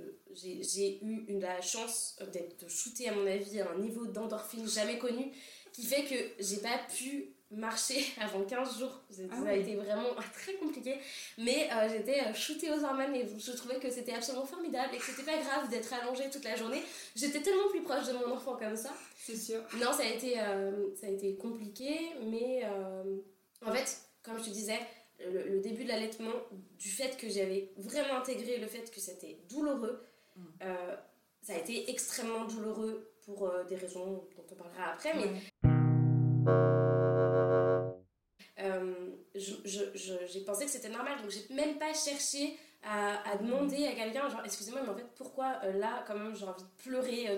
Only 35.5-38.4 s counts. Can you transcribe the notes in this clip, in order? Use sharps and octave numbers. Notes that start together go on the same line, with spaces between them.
B2 D#3
F#2